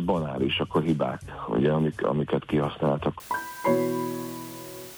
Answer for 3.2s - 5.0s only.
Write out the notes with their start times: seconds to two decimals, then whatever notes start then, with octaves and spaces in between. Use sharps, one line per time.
3.31 B5 G6
3.64 B2 E3 F#4 C#5 B5 C7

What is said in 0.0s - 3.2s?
banális akkor hibák, ugye, amik, amiket kihasználtak